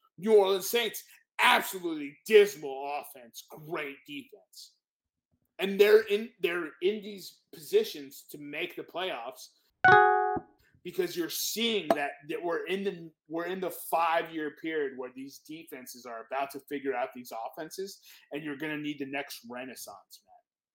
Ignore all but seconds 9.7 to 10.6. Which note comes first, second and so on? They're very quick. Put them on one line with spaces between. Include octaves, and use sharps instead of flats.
F#5 F#4 G#4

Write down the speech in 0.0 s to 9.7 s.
New Orleans Saints, absolutely dismal offense, great defense. And they're in they're in these positions to make the playoffs